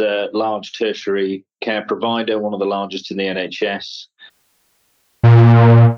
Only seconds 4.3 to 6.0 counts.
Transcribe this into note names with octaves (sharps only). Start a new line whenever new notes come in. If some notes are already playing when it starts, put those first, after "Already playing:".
A#2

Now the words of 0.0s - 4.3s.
a large tertiary care provider, one of the largest in the NHS